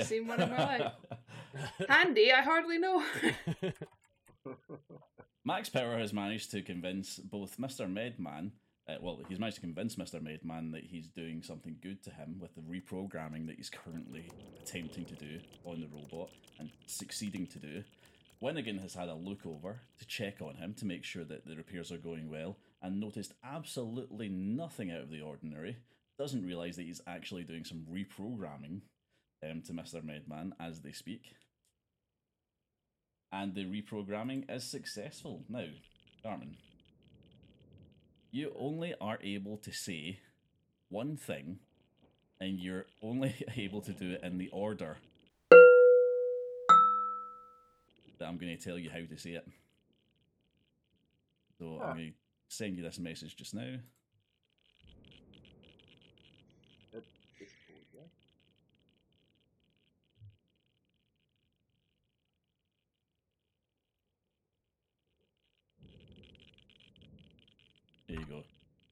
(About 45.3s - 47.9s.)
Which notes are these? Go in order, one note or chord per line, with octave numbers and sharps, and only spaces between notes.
B4
E6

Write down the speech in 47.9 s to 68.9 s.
that I'm going to tell you how to say it. So Ah. I'm going to send you this message just now. Discord, yeah. There you go.